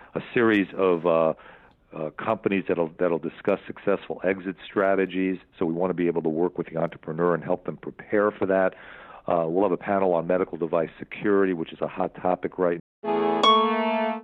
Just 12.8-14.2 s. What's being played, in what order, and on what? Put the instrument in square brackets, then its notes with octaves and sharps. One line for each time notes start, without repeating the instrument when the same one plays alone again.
[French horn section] E2 A3 G#4
[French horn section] A3 A#3 [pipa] C#6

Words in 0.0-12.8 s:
a series of uh, uh, companies that'll that'll discuss successful exit strategies. So we want to be able to work with the entrepreneur and help them prepare for that. Uh, we'll have a panel on medical device security, which is a hot topic right